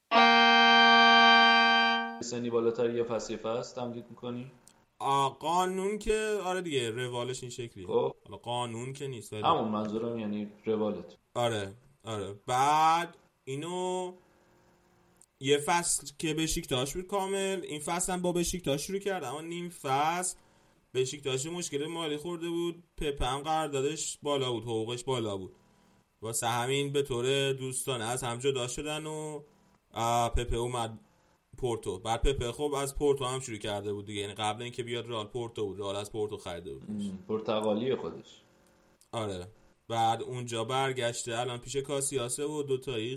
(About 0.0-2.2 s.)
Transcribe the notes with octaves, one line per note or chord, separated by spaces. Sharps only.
A#3 G5